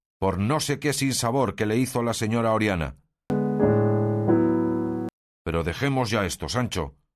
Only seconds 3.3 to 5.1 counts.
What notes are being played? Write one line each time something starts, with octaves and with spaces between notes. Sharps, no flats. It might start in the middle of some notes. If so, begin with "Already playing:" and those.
Already playing: D3 G#3 B3
A2 G#3 D4 G#4
F#3 B3 E4